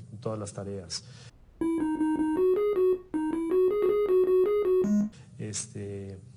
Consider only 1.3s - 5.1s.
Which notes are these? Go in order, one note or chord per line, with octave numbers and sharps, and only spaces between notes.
E4
D#4
D#4
D#4
F#4
G#4
F#4
D#4
E4
F#4
G#4
F#4
G#4
F#4
F#4
G#4
F#4
G#3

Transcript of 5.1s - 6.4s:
Este,